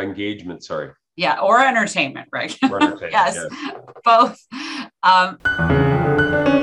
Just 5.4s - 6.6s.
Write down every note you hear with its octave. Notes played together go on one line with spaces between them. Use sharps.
F#6
E2
C#3
F2
D3
F#6
D4
C#4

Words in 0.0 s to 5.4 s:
engagement. Sorry. Yeah, or entertainment, right? Or entertainment, yes, both. Um,